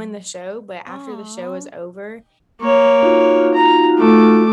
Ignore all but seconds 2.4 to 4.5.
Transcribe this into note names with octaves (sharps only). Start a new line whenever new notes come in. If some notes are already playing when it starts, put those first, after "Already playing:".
A#3 C#5
D#4 F4 F#4
A#5
A3 D6